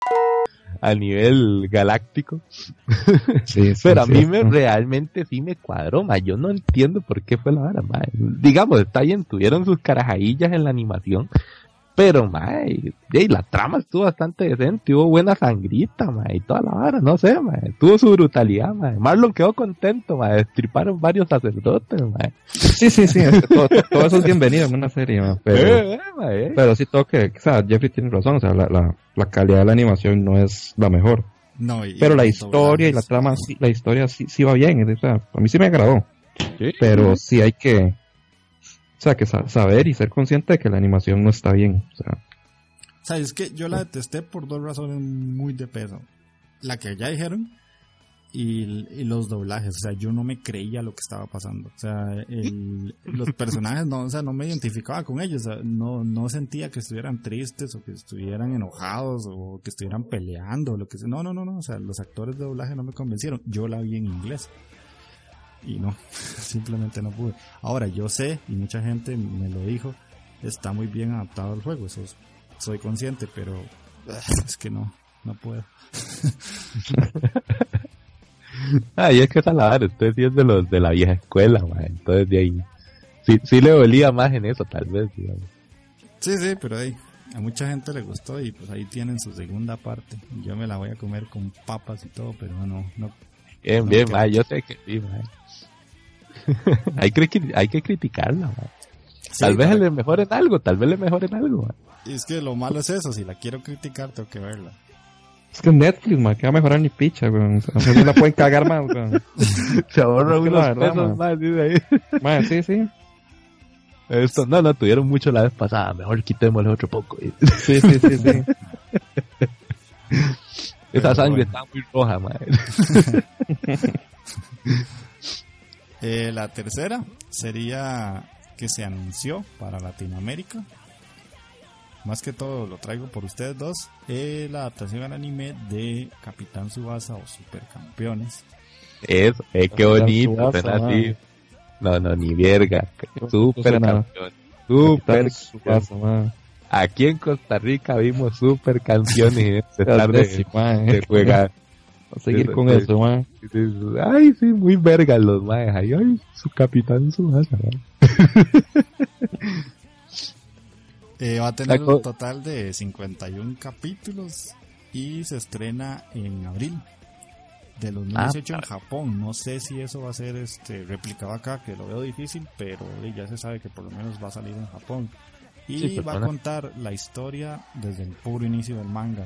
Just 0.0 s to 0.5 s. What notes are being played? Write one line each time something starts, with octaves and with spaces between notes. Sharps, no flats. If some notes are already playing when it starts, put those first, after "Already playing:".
A#4 F#5 A#5 B5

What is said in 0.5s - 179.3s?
a nivel galáctico. Pero a mí me realmente sí me cuadró, ma. Yo no entiendo por qué fue la vara, Digamos, está bien, tuvieron sus carajadillas en la animación, pero, mae, la trama estuvo bastante decente, hubo buena sangrita, mae, y toda la vara, no sé, mae, tuvo su brutalidad, mae. Marlon quedó contento, mae, destriparon varios sacerdotes, mae. Sí, sí, sí, todo, eso es bienvenido en una serie, mae, pero, eh, eh, pero sí tengo que, o sea, Jeffrey tiene razón, o sea, la, la, la calidad de la animación no es la mejor. No, pero la historia y la trama, sí, la historia sí, sí va bien, o sea, a mí sí me agradó. pero sí hay que, O sea, que saber y ser consciente de que la animación no está bien. O sea, o sea, es que yo la detesté por dos razones muy de peso. La que ya dijeron y, los doblajes. O sea, yo no me creía lo que estaba pasando. O sea, los personajes no, o sea, no me identificaba con ellos. no, no sentía que estuvieran tristes o que estuvieran enojados o que estuvieran peleando o lo que sea. No, no, no, no. O sea, los actores de doblaje no me convencieron. Yo la vi en inglés. Y no, simplemente no pude. Ahora, yo sé, y mucha gente me lo dijo, está muy bien adaptado al juego. Eso es soy consciente, pero es que no, no puedo. Ay, es que Salazar, usted sí es de los de la vieja escuela, entonces de ahí sí, sí le dolía más en eso, tal vez. Sí, sí, pero ahí a mucha gente le gustó y pues ahí tienen su segunda parte. Yo me la voy a comer con papas y todo, pero no, no. Bien, bien, yo sé que sí, hay, que, hay que criticarla, tal vez le mejoren algo, tal vez le mejoren algo. Y es que lo malo es eso, si la quiero criticar tengo que verla. Es que Netflix, man, que va a mejorar ni picha, weón. O sea, no la pueden cagar más, weón. Se ahorra unos pesos más, dice ahí. Man, sí, sí. Esto, no, no, tuvieron mucho la vez pasada. Mejor quitémosle otro poco. Sí, sí, sí, sí. Esa sangre está muy roja, madre. eh, la tercera sería que se anunció para Latinoamérica. Más que todo lo traigo por ustedes dos. Eh, la adaptación al anime de Capitán Subasa o Supercampeones. Es, eh, qué bonito, así. No, no, ni verga. Supercampeones. Super Subasa, Aquí en Costa Rica vimos supercampeones de tarde de juega a seguir con eso, man. Ay, sí, muy verga los maes. Ay, ay, su capitán Subasa, man. eh, va a tener un total de 51 capítulos y se estrena en abril de 2018 ah, en Japón. No sé si eso va a ser este replicado acá, que lo veo difícil, pero ya se sabe que por lo menos va a salir en Japón. Y va a contar la historia desde el puro inicio del manga.